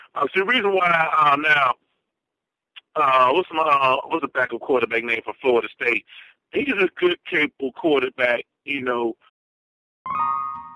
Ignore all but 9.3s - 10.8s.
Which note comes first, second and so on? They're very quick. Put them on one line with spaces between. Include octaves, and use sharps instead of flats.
C6 C#6 D#6 A#5